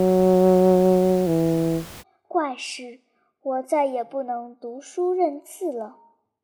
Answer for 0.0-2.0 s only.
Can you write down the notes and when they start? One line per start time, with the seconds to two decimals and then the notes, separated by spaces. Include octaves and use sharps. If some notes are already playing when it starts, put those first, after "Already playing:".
Already playing: F#3
1.27 E3